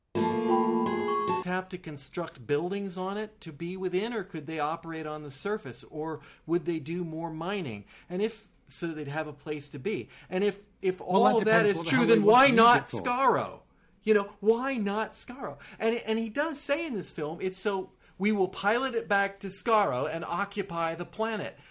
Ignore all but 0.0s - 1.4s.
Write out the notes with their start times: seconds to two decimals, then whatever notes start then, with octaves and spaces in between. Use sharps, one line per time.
0.15 F3 A3 A#3 F4
0.48 F4 G5 B5
0.86 G#4 C6
1.08 C#6
1.28 F#4 A5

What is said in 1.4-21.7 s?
have to construct buildings on it to be within or could they operate on the surface or would they do more mining? And if so they'd have a place to be. And if if all well, of that is true then why not skaro you know, why not Skaro? And and he does say in this film, it's so we will pilot it back to Skaro and occupy the planet.